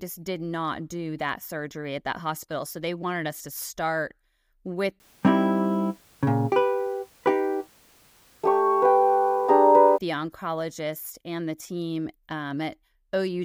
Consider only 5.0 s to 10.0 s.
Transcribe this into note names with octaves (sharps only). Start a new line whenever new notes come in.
G3 C4 D#4 E4 G4
A#2 C#3
G4 B4
D#4 G4 B4
A3 G4 C#6
B4 G5
D4 G4 G#4 A#5
B4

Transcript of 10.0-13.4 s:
the oncologist and the team um, at OU